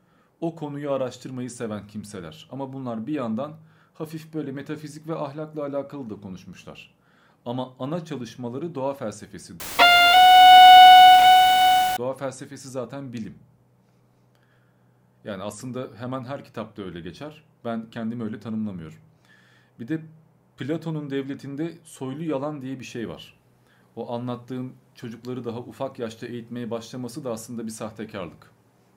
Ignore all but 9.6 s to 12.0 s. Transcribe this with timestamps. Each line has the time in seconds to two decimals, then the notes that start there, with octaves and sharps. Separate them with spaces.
9.79 F5
10.13 F#5
11.21 F#5